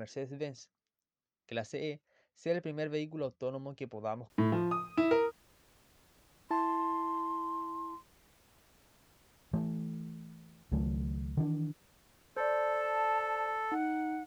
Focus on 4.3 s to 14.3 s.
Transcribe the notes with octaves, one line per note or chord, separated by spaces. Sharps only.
A2
F3
D#6
E4
A#4
E4 A5 C6
E3 A3
C#2 D#3 F#3 A3
D#3 E3 D4
A4 C5 D5
A5
D#4 F#5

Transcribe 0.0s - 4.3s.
Mercedes-Benz clase E sea el primer vehículo autónomo que podamos